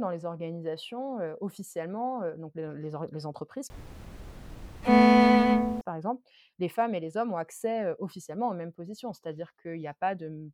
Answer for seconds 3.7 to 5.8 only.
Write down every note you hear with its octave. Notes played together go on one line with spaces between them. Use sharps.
A3 B3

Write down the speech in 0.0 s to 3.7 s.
dans les organisations euh, officiellement euh, donc les, entreprises